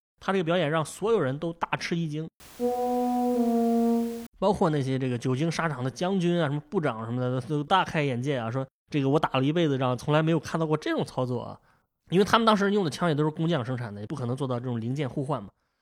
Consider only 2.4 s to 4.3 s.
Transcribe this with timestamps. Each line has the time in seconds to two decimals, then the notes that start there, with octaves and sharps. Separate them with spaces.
2.61 B3
3.35 A#3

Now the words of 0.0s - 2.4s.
他这个表演让所有人都大吃一惊。